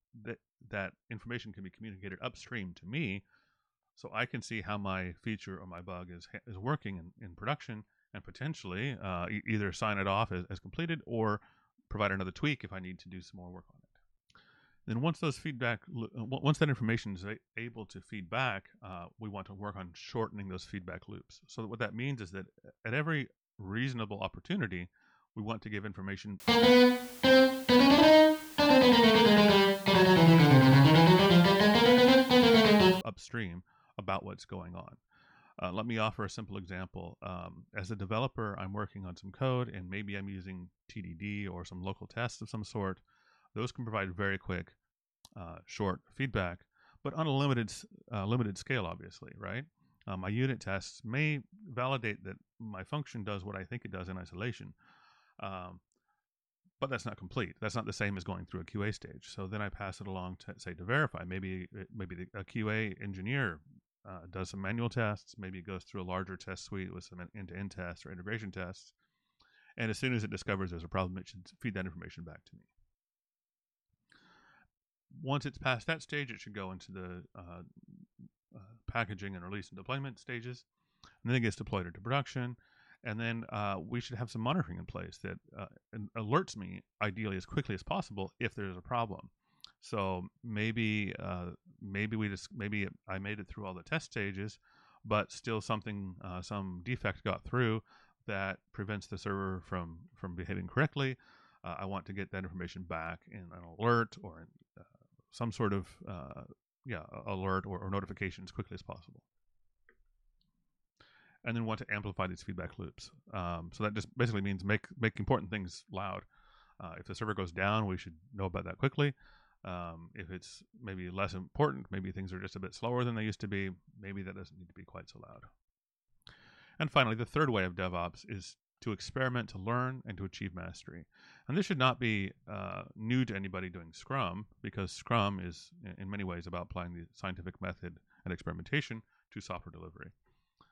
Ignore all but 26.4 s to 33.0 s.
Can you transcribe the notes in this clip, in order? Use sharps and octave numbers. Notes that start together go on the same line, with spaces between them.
A#3
B3
C4
B3
C#4
D4
E4
D#4
D4
C4
B3
A#3
A3
A#3
G#3
G#3
G3
G3
F#3
F#3
E3
E3
D3
C3
C3
C#3
D#3
E3
F#3
G3
F3
G3
G#3
A#3
B3
B3
C4
B3
A#3
A3
G#3
F#3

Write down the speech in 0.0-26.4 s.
that, that information can be communicated upstream to me, so I can see how my feature or my bug is is working in, in production, and potentially uh, either sign it off as, as completed or provide another tweak if I need to do some more work on it. Then once those feedback, uh, once that information is able to feed back, uh, we want to work on shortening those feedback loops. So what that means is that at every reasonable opportunity, we want to give information